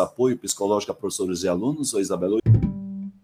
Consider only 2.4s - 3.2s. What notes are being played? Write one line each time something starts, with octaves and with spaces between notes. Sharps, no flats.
A2
C4
G3